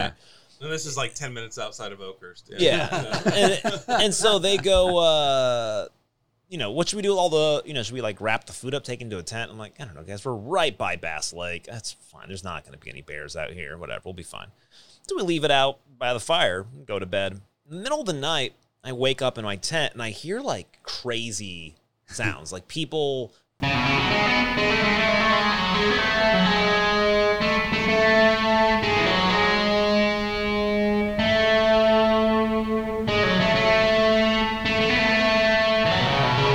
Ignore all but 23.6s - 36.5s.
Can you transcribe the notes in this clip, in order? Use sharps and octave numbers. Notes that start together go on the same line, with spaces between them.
C#3
B2
C#3
F#3
G#3
B3
G#3
A3
G#3
A3
G#3
A3
G#3
F#3
G#3
B3
A3
F#3
G#3
A3
A3
A3
G#3
E3
F#3
G#3
A3
G#3
F#3
A3
A3
A3
A3
B3
A3
E3
F#3
B2
C#3
B2
C#3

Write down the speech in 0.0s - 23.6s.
right? And this is like 10 minutes outside of Oakhurst. Yeah. and, and so they go, uh, you know, what should we do with all the, you know, should we like wrap the food up, take into a tent? I'm like, I don't know, guys, we're right by Bass Lake. That's fine. There's not going to be any bears out here. Whatever, we'll be fine. So we leave it out by the fire, go to bed. Middle of the night, I wake up in my tent and I hear like crazy sounds, like people